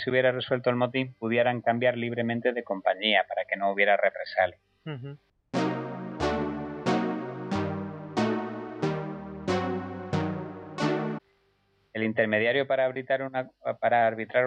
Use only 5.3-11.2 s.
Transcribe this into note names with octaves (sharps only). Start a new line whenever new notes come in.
C3 F#3 A#3 D#4
D#2 D3 A3 D4 F#4
C3 F#3 A#3 D#4 F#4
G2 D#3 G3
A#2 A3 D#4 F#4
D#2 D#3 G3
G2 F#3 C4 F#4
G2 D#3 F#3
D#3 A3 D4 F#4